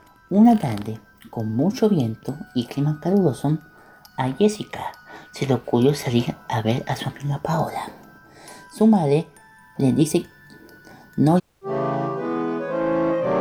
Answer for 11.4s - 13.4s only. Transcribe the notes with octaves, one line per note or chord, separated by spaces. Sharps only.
C#3 E3 A3 G4
E3 G#3 B3 B4
C#5
E3 A3 C#4 C5
D#5
C3 D#3 F#3 A3 D5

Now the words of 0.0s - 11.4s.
una tarde con mucho viento y clima caluroso, a Jessica se le ocurrió salir a ver a su amiga Paola. Su madre le dice no